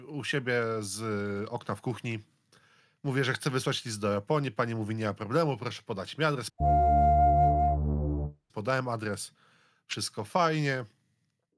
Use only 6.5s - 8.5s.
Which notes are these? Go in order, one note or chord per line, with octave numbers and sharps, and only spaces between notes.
D2 F5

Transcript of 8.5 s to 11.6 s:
Podałem adres. Wszystko fajnie.